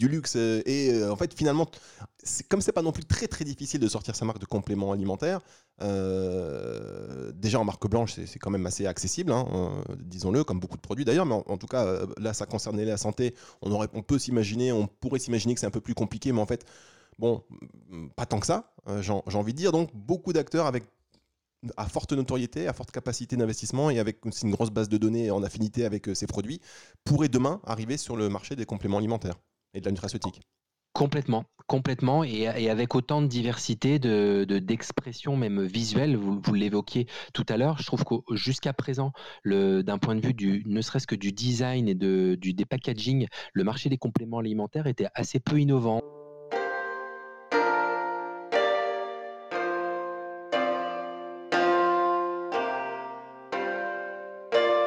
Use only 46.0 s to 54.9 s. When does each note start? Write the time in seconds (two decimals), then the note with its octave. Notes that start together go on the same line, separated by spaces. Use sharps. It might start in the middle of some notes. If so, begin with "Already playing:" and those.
Already playing: D3
46.52 A#3 G4 C5
47.52 F3 D4 A#4
48.52 A#3 G4 D5
49.51 F3 A#3 F4 C5
50.52 F3 C4 F4 D5
51.52 F3 C4 F4
52.52 C3 A#3 G4
53.52 G3 C4 F4 C5
54.52 A#3 F4 D5